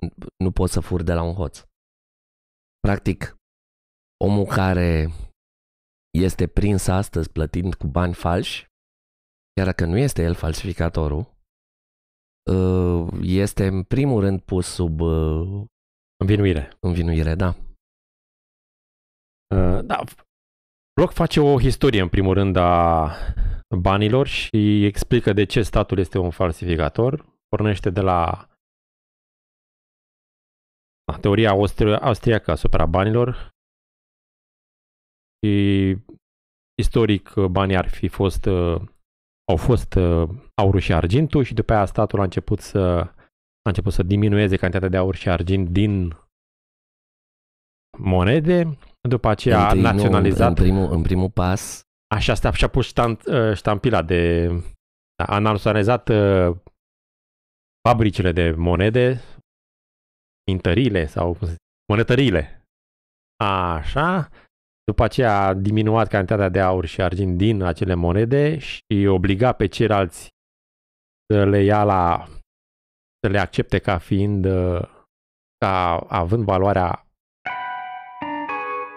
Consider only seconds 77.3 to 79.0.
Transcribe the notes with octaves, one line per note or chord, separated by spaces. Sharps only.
F#5 G5 B5
D4 A#5
G#4 B4 G#5 C#6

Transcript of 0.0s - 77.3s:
nu poți să furi de la un hoț. Practic, omul care este prins astăzi plătind cu bani falși, chiar dacă nu este el falsificatorul, uh, este în primul rând pus sub uh, învinuire. Învinuire, da. Uh, da. Bloc face o historie în primul rând a banilor și explică de ce statul este un falsificator pornește de la teoria austri- austriacă asupra banilor și istoric banii ar fi fost au fost aurul și argintul și după aia statul a început să a început să diminueze cantitatea de aur și argint din monede, după aceea a naționalizat. Nu, în, primul, în primul pas. Așa, asta și-a pus ștamp, ștampila de... A naționalizat fabricile de monede, mintările sau monetările. Așa, după aceea a diminuat cantitatea de aur și argint din acele monede și obliga pe ceilalți să le ia la să le accepte ca fiind ca având valoarea